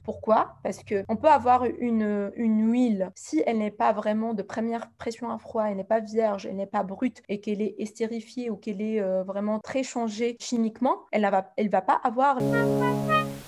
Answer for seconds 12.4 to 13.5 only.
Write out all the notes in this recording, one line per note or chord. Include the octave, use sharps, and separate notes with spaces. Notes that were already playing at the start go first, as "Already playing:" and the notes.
Already playing: C#3 G#3 C#4
A#4
B4
D#5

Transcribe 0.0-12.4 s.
Pourquoi? Parce que on peut avoir une, une huile, si elle n'est pas vraiment de première pression à froid, elle n'est pas vierge, elle n'est pas brute et qu'elle est estérifiée ou qu'elle est euh, vraiment très changée chimiquement, elle ne va, elle va pas avoir